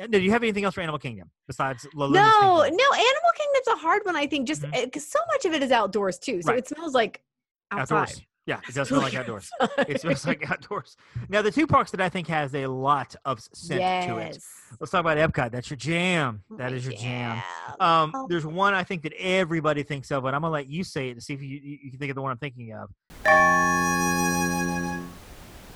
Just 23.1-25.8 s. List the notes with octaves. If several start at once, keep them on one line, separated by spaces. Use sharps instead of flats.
F2 D#5 G5 G#5 C#6 A6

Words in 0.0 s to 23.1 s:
No, do you have anything else for Animal Kingdom besides? No, no, Animal Kingdom's a hard one. I think just because so much of it is outdoors too, so Right. it smells like outside. outdoors. Yeah, it does smell like outdoors. It smells like outdoors. Now, the two parks that I think has a lot of scent to it. Yes. Let's talk about Epcot. That's your jam. That is your jam. Um, there's one I think that everybody thinks of, but I'm gonna let you say it to see if you you, can think of the one I'm thinking of.